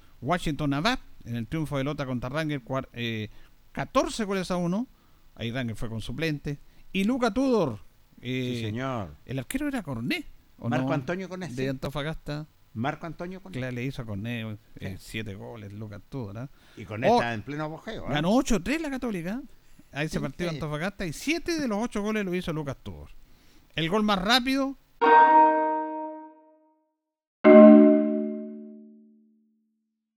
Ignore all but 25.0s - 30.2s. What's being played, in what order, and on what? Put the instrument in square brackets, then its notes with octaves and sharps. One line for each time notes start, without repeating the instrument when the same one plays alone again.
[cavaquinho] D#4 F#4 A#4
[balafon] A3 D4 F#4 D#5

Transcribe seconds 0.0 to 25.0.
Washington Abad, en el triunfo de Lota contra Ranger, 14 goles a 1. Ahí Ranger fue con suplente. Y Luca Tudor. Eh, sí, señor. El arquero era Corné. Marco Antonio Corné. De Antofagasta. Marco Antonio Cornet. Claro, le hizo a Cornet eh, siete goles, Lucas todo, ¿no? Y Cornet oh, está en pleno apogeo. ¿eh? Ganó 8-3 la Católica. A ese partido Antofagasta y siete de los ocho goles lo hizo Lucas Tudor. El gol más rápido,